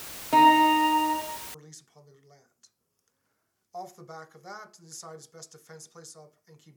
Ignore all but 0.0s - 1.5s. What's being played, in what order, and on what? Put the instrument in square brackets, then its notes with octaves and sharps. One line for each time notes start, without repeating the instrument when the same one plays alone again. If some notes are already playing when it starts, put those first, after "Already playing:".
[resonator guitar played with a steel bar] D#4 [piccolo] A#5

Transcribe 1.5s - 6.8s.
released upon the land. Off the back of that, they decide it's best to fence the place up and keep